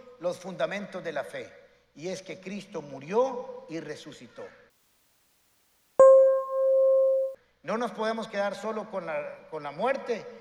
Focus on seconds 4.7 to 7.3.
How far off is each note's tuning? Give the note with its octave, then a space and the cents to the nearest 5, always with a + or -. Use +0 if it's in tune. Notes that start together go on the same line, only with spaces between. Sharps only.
C5 +30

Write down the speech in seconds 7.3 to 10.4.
No nos podemos quedar solo con la, con la muerte,